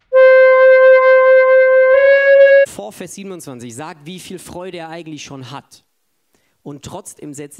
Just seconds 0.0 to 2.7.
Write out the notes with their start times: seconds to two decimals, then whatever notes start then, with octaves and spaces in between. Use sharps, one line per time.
0.13 C5
1.94 C#5
2.38 C#5